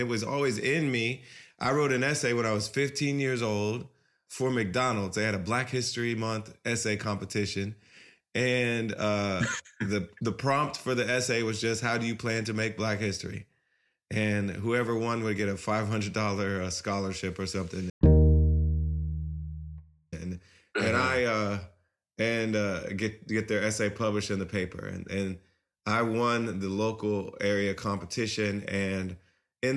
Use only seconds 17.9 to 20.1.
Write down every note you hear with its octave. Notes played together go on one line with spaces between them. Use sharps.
D#2 D#3